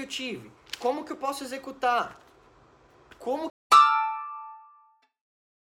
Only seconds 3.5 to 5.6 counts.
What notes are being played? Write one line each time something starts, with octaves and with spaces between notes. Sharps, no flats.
A5 D6 E6 F6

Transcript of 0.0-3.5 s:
eu tive, como que eu posso executar, como